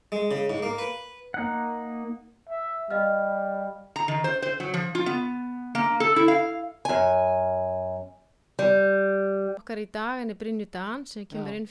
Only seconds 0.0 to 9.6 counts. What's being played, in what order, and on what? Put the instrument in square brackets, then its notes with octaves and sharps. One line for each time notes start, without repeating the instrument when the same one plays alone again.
[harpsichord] G#3
C#3
G#2
A#3
B4
[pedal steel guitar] A#3 D#4 F#5
[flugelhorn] E5
[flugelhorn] G3 [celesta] D#5 F5 F6
[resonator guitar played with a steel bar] A#5
D#3
C5
C5
F#3
F3
F4
B3
A#3
A4
E4
F5
[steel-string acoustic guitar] F#2 G#5
G3